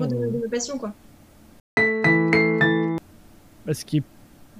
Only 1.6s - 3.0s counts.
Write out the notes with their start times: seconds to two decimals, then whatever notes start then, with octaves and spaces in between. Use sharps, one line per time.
1.77 A3 B6
2.04 E3 B6
2.33 A3 C7
2.61 E3 A6